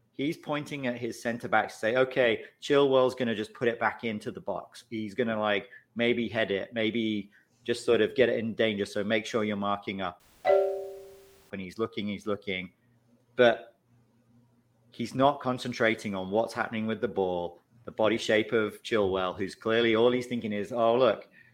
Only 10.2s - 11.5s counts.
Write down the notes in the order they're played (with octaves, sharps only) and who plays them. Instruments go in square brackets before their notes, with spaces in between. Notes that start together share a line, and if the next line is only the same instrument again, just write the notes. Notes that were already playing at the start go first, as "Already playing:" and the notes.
[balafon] G4 C#5 D5 E5 F#5